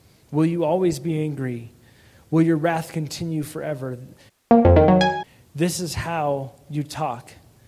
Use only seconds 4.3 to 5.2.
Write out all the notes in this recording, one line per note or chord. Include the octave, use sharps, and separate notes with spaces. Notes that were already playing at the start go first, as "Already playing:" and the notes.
A#3
F2
D#3
F#3
G#5